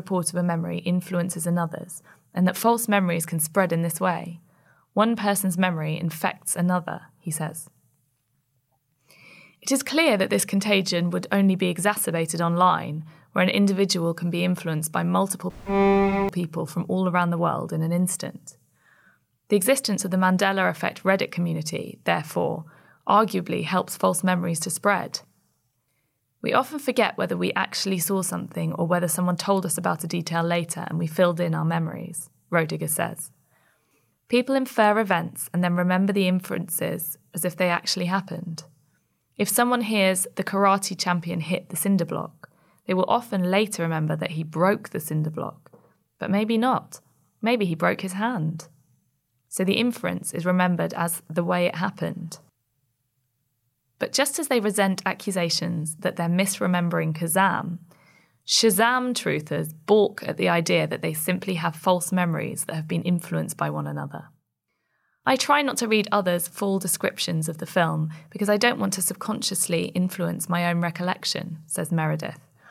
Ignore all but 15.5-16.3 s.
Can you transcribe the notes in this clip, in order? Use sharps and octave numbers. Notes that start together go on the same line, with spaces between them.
G3